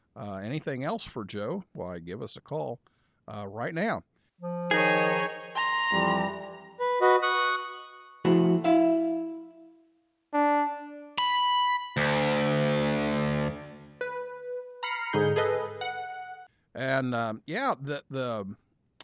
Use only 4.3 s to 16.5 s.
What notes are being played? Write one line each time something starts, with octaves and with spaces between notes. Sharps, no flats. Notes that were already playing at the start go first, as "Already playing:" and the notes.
F3
D#3 D#4 G#4 C#5 D#5 G#5
A#5 C6
F2 E3 G3
B4
F#4 B4 D#5
C#6 D#6 F#6
F3 A3 E4 F#4 G#4
E4 E5 F5
D4
B5
D2
B4
A#5 B5 F6 C7 C#7
G#2 D3 D#4 G#4 G6
G#4 A4 B4 D#5
F#5